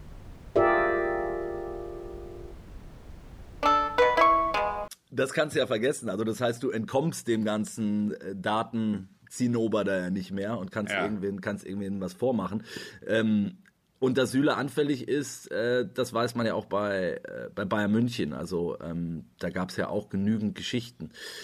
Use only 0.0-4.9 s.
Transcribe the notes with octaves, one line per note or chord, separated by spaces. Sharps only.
F4 G4 G#4 A#4 D5 E5
D4 A4
B2 B4
E4 E5 C#6
B2 G#3